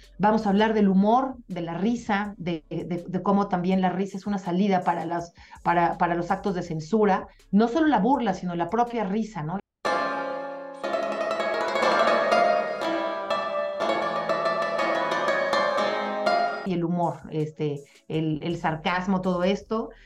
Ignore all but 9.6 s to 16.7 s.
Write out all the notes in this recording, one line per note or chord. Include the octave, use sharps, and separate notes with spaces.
F3 A#3 C#4 F4 C5 D5
G#3 C#4 F4 D#5
E5
D#5
E5
D#5
E5
C#5 D#5
A#4
B4
C5
C#5
D#3 G3 A#3 D4 C5 D5
F5
E5
C#5 D#5
D#5 F5
G3 C4 E4
D5 E5
E3 A3 D4 F4
C#5
D5
D#5
D5 E5
D5 E5
D5 E5
E3 G3 C4 F4 C#5 D#5
B4 C#5
C5 D5
C#5 D#5
C5 D5
G#3 C4 D#4
D#5 F5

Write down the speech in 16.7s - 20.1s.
Y el humor, este, el, sarcasmo, todo esto.